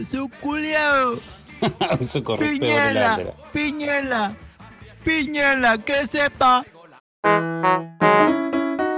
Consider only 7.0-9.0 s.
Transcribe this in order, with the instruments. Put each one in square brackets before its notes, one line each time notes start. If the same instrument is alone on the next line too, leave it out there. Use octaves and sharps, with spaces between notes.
[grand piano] E3 [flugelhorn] G#3
[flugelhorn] F#3
[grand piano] D#3 F#3 [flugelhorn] G#3
[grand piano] D#4
C#4 E4
C#4 E4
D#4 F#4